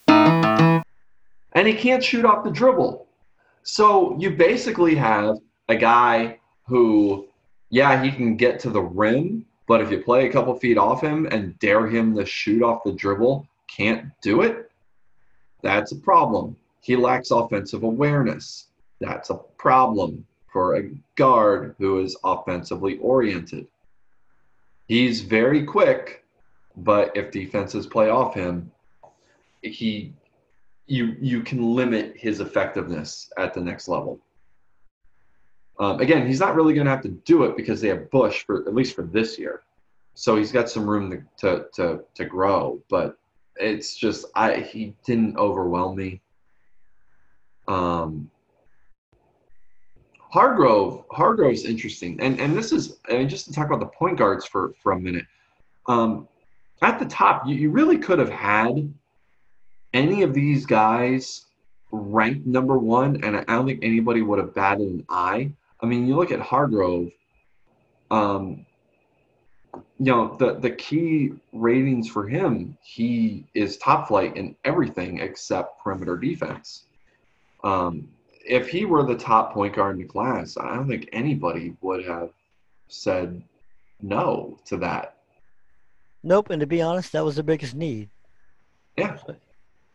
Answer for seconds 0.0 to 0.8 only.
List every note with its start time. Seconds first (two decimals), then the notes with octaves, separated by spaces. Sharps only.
0.08 A2 D#4
0.26 E3
0.43 A2
0.59 E3